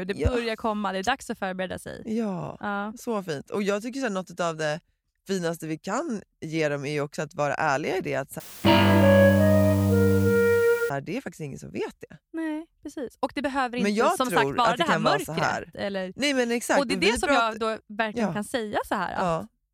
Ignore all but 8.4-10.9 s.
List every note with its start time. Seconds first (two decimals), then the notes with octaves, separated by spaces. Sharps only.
8.65 G2 E4 D5 A#5
9.01 C#5
9.38 D#5
9.90 A#4
10.24 A#4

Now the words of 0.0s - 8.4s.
Det Ja. börjar komma. Det är dags att förbereda sig. Ja, Ja. så fint. Och jag tycker så här, något av det finaste vi kan ge dem är ju också att vara ärliga i det, att så